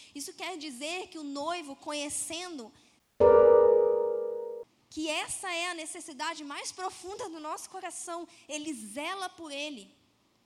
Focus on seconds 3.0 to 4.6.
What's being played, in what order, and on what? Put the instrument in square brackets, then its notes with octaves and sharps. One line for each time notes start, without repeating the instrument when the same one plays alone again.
[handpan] G#4 A#4 B4 D5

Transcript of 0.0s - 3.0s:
isso quer dizer que o noivo, conhecendo